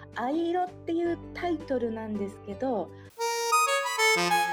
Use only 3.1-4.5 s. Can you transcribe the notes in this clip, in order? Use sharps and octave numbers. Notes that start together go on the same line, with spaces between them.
A#4
D#6
C#5
B5
A4
F3
G#5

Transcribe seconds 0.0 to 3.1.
「藍色」っていうタイトルなんですけど、